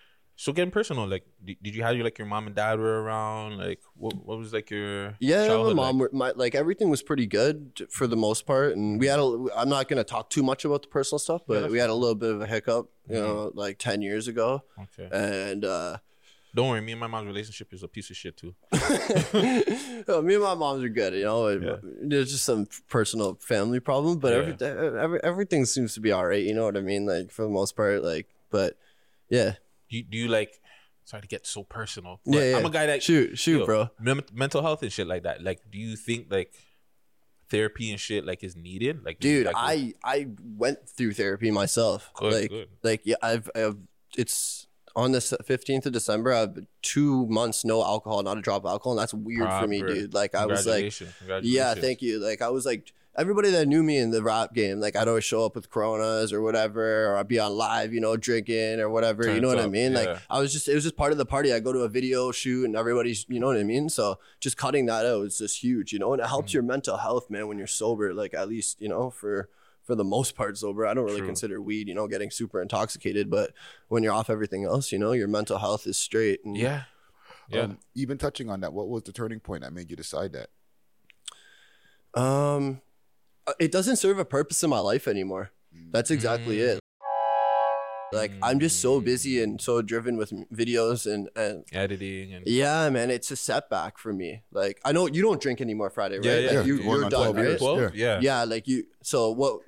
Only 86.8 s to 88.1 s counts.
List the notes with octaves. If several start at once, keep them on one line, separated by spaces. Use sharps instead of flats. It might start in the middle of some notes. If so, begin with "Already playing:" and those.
C#5 E5 G5 G#5 B5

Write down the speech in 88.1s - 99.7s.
Like I'm just so mm. busy and so driven with videos and and editing and yeah, man, it's a setback for me. Like I know you don't drink anymore Friday, right? Yeah, yeah. Like, you, Yeah, going you're done, 12 right? twelve. Yeah, Yeah, like you. So what?